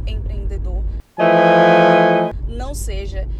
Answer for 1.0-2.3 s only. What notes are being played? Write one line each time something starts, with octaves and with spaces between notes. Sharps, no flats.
E3 F3 A3 D#5 G#5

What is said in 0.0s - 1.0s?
empreendedor,